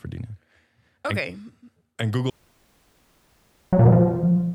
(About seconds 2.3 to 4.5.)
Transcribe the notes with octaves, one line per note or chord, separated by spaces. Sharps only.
F#3
A#2
B2
F3